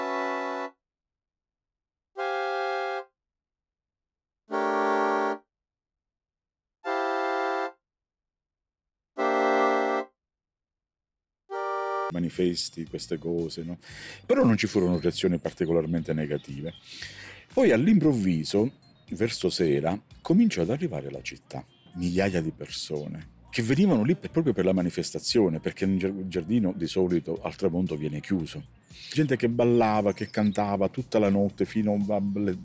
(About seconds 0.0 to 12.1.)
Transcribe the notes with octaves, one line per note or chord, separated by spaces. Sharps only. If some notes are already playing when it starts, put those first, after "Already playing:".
Already playing: C#4 F#4 B4 E5 A5
G4 C5 F5 G#5
A3 D4 G4 A#4 C#5
E4 G4 C5 F5 A5
A#3 D4 G4 C5 E5
G4 A#4 D5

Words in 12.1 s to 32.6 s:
manifesti, queste cose, no? però non ci furono reazioni particolarmente negative. Poi all'improvviso verso sera, cominciò ad arrivare alla città migliaia di persone che venivano lì per, proprio per la manifestazione, perché il giardino di solito al tramonto viene chiuso. Gente che ballava, che cantava tutta la notte fino alle,